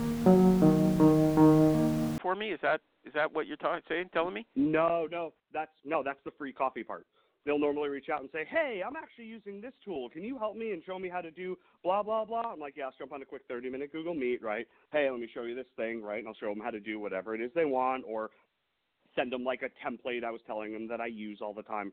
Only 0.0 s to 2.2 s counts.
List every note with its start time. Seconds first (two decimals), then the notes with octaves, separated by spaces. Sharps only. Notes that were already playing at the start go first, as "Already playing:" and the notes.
Already playing: D#3 A#3
0.26 F#3
0.62 D#3
1.00 D#3
1.37 D#3
1.74 A#3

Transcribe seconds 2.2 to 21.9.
for me." Is that is that what you're ta- saying? Telling me? No, no, that's no, that's the free coffee part. They'll normally reach out and say, "Hey, I'm actually using this tool. Can you help me and show me how to do blah blah blah?" I'm like, "Yeah, let's jump on a quick 30-minute Google Meet, right? Hey, let me show you this thing, right?" And I'll show them how to do whatever it is they want, or send them like a template I was telling them that I use all the time